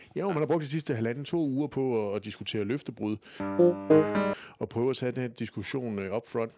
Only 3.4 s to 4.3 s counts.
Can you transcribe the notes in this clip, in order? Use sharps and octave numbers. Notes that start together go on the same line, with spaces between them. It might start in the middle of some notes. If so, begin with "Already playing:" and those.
Already playing: G2 G3
F3
G#2 D#3 G#3
G3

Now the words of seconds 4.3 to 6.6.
og prøve at tage den her diskussion øh, up front.